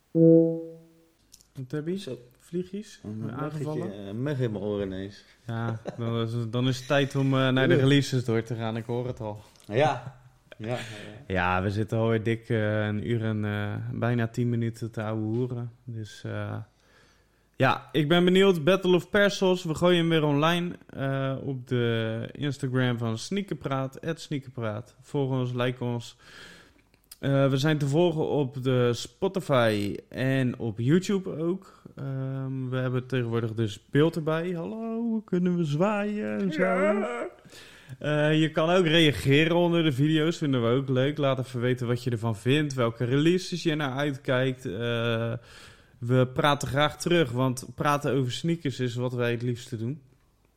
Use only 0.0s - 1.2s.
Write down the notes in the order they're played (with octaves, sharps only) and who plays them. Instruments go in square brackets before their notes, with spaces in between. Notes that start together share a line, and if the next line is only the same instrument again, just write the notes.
[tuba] E3